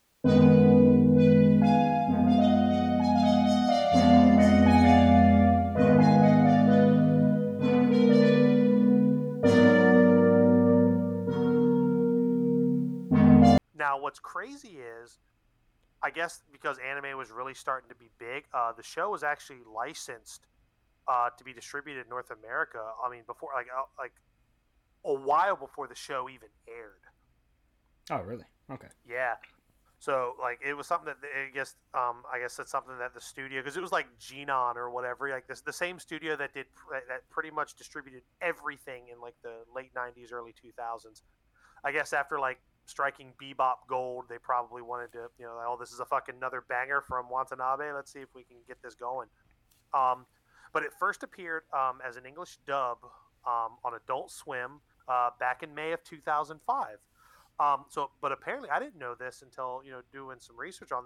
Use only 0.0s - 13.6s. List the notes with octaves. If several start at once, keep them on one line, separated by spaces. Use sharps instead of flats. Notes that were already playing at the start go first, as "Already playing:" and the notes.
F#2 D#3 G#3 B3 B4
B4
F5 G#5
F#2 F3 G#3 B3
F5
D#5 F#5
D#5 F#5
G#5
F5 G#5
D#5 F#5
D#5 F#5
F#5
D5 F5
F2 F3 G#3 B3 D5 F5
D#5 F#5
G#5
F#5
D5 F5
G#2 D#3 G#3 B3 B4 D#5
F5 G#5
D#5 F#5
D5 F5
B4 D#5
D3 G#3 B3 B4
A#4
D5
B4
G#2 F#3 B3 A#4 D5
D3 F#3 B3 A#4
F2 D#3 G#3 B3
D5 F5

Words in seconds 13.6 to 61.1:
now, what's crazy is, I guess because anime was really starting to be big, uh, the show was actually licensed uh, to be distributed in North America. I mean, before like uh, like a while before the show even aired. Oh, really? Okay. Yeah. So like it was something that I guess um, I guess it's something that the studio because it was like Geneon or whatever like this the same studio that did that pretty much distributed everything in like the late '90s, early 2000s. I guess after like striking Bebop Gold, they probably wanted to you know oh this is a fucking another banger from Watanabe. Let's see if we can get this going. Um, but it first appeared um, as an English dub um, on Adult Swim uh, back in May of 2005. Um, so, but apparently, I didn't know this until you know doing some research on